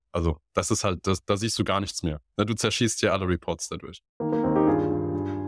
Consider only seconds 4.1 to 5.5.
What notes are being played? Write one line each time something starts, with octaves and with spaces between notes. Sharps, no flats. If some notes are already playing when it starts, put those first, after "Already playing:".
D#3 A#3
A#3
D#2 C4 D#4
D#4 G4
G2 F4 G#4
G2
G2